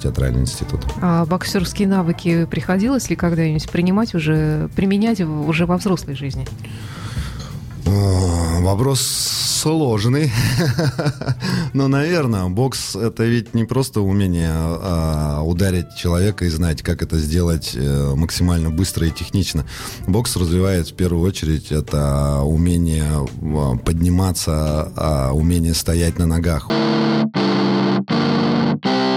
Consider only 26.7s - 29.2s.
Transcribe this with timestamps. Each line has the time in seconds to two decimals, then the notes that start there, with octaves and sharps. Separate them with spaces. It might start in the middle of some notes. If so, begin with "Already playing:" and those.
Already playing: D3 A3 E4 A#4 E5
27.36 C3 G3 D4 F4 A4
28.10 G2 D3 F3 A#3
28.85 G3 C4 G4